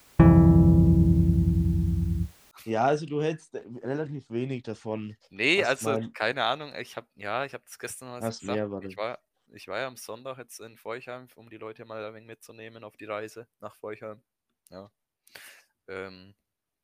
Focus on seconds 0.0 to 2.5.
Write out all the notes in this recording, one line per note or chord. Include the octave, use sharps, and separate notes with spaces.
G1 C2 F2 E3